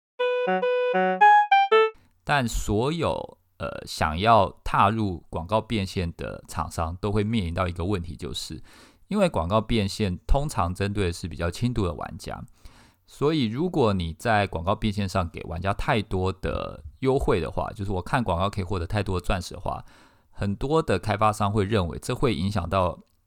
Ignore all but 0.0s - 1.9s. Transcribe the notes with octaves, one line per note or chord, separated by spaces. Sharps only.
B4
F#3
B4
F#3
G#5
G5
A4